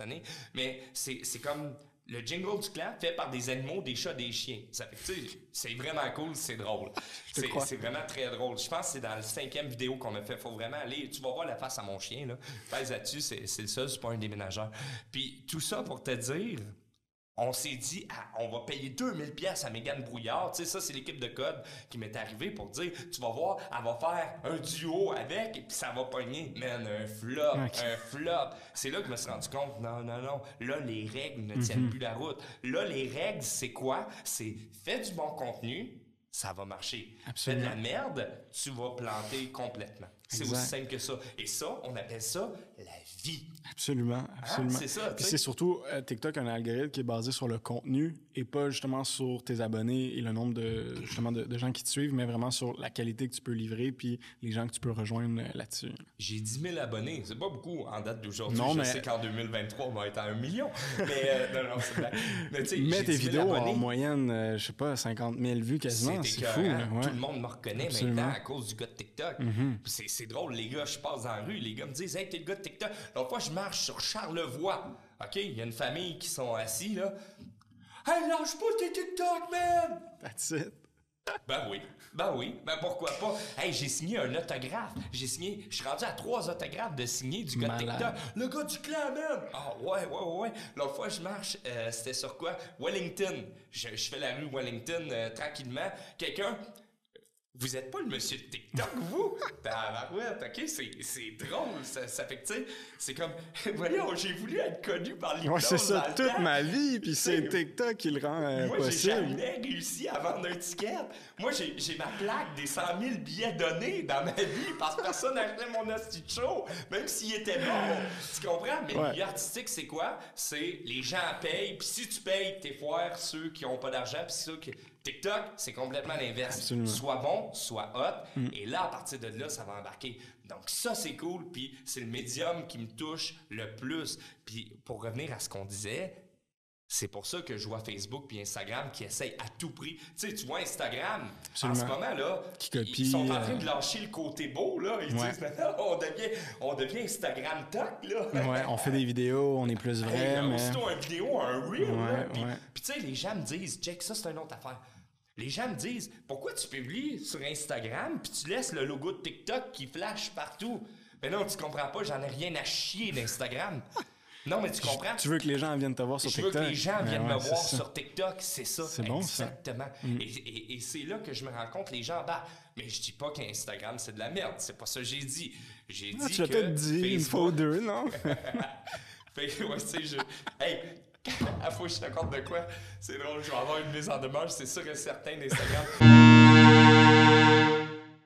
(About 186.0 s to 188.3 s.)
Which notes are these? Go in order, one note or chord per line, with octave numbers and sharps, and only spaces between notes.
A#2 D#3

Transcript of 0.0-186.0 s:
année. Mais c'est c'est comme le jingle du clan fait par des animaux, des chats, des chiens. Ça fait c'est vraiment cool, c'est drôle. C'est vraiment très drôle. Je pense que c'est dans la cinquième vidéo qu'on a fait. Faut vraiment aller. Tu vas voir la face à mon chien, là. Pèse là-dessus, c'est c'est le seul, c'est pas un déménageur. Puis tout ça pour te dire, on s'est dit, ah, on va payer 2000 pièces à Mégane Brouillard. Tu sais, ça, c'est l'équipe de code qui m'est arrivé pour dire, tu vas voir, elle va faire un duo avec et puis ça va pogner. Man, un flop, un flop. C'est là que je me suis rendu compte, non, non, non, là, les règles ne tiennent plus la route. Là, les règles, c'est quoi? C'est fais du bon contenu, ça va marcher. Absolument. Fais de la merde, tu vas planter complètement. C'est aussi simple que ça. Et ça, on appelle ça la vie. Absolument, absolument. Ah, c'est ça, Puis c'est surtout euh, TikTok un algorithme qui est basé sur le contenu et pas justement sur tes abonnés et le nombre de justement de, de gens qui te suivent, mais vraiment sur la qualité que tu peux livrer puis les gens que tu peux rejoindre euh, là-dessus. J'ai 10 000 abonnés. C'est pas beaucoup en date d'aujourd'hui. Non, Je mais- sais qu'en 2023, on va être à un million. Mais euh, non, non, c'est blague. Mais tu sais, Mais tes 10 000 vidéos abonnés. en moyenne, euh, je sais pas, 50 000 vues quasiment, C'est fou. écœurant. là, ouais. Tout le monde me reconnaît Absolument. Maintenant à cause du gars de TikTok. C'est c'est drôle, les gars, je passe dans la rue, les gars me disent Hey, t'es le gars de TikTok. L'autre fois, je marche sur Charlevoix. OK, il y a une famille qui sont assis là. Hey, lâche pas tes TikTok, man! That's it. Ben oui, ben oui, ben pourquoi pas? Hey, j'ai signé un autographe. J'ai signé, je suis rendu à trois autographes de signer du gars de Malade. TikTok. Le gars du clan, man! Ah ouais, ouais, ouais, ouais. L'autre fois, je marche, euh, c'était sur quoi? Wellington. Je, je fais la rue Wellington euh, tranquillement. Quelqu'un... Vous êtes pas le monsieur de TikTok, vous? Tabarouette, ok, c'est, c'est drôle, ça, ça fait que, tu sais, c'est comme, voyons, j'ai voulu être connu par l'hypnose Ouais, c'est ça toute temps. ma vie, puis c'est TikTok qui le rend euh, Moi, j'ai jamais réussi à vendre un ticket. Moi, j'ai j'ai ma plaque des 100 000 billets donnés dans ma vie parce que personne n'achetait mon hostie show, même s'il était bon. Tu comprends? Mais Ouais. le milieu artistique, c'est quoi? C'est les gens payent, puis si tu payes, t'es foire ceux qui ont pas d'argent, puis ceux qui... TikTok, c'est complètement l'inverse. Soit bon, soit hot, et là, à partir de là, ça va embarquer. Donc ça, c'est cool, puis c'est le médium qui me touche le plus. Puis pour revenir à ce qu'on disait, c'est pour ça que je vois Facebook puis Instagram qui essayent à tout prix. Tu sais, tu vois Instagram, Absolument. en ce moment, là, Qui copie, ils sont en train euh, de lâcher le côté beau, là. Ils Ouais. disent, on devient, on devient Instagram toc, là. Ouais, on fait des vidéos, on est plus Hey, vrai, là, mais... Aussitôt un vidéo, un reel, Ouais, là. Puis, ouais. tu sais, les gens me disent, Jack, ça, c'est une autre affaire. Les gens me disent, pourquoi tu publies sur Instagram puis tu laisses le logo de TikTok qui flash partout? Mais non, tu comprends pas, j'en ai rien à chier d'Instagram. Non, mais tu comprends? Tu veux que les gens viennent te voir sur je TikTok. Je veux que les gens Ben viennent ouais, me voir ça. sur TikTok, c'est ça. C'est bon, ça. Exactement. Mm. Et, et- et c'est là que je me rends compte, les gens, bah, mais je dis pas qu'Instagram c'est de la merde, c'est pas ça que j'ai dit. J'ai Ah, dit tu l'as que peut-être dit une fois ou Facebook- deux, non? fait que, ouais, tu sais, je. Hey! À fois, je te raconte de quoi? C'est drôle, je vais avoir une mise en demeure, c'est sûr et certain d'Instagram.